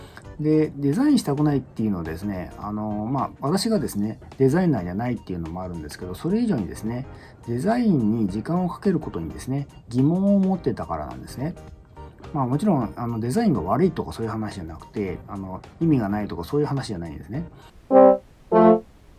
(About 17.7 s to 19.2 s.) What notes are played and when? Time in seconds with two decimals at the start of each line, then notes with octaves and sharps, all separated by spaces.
17.91 G3 C4
18.52 F3 A3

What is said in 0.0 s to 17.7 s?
で、デザインしたくないっていうのはですね、あの、まあ、私がですね、デザイナーじゃないっていうのもあるんですけど、それ以上にですね、デザインに時間をかけることにですね、疑問を持ってたからなんですね。まあもちろんあのデザインが悪いとかそういう話じゃなくてあの意味がないとかそういう話じゃないんですね。